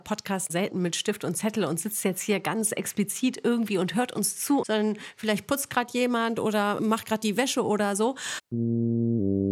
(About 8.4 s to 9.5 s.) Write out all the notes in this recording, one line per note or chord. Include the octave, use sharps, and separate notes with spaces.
A#2
G2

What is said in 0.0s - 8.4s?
Podcasts selten mit Stift und Zettel und sitzt jetzt hier ganz explizit irgendwie und hört uns zu, sondern vielleicht putzt gerade jemand oder macht gerade die Wäsche oder so.